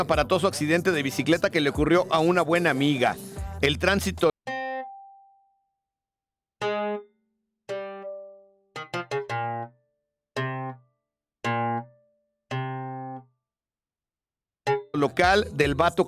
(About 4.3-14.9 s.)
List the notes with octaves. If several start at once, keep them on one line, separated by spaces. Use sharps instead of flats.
C4
G#3
G3
D#3
F3
C#3
A#2
C3
A#2
C3
C#3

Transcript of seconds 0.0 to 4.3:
aparatoso accidente de bicicleta que le ocurrió a una buena amiga. El tránsito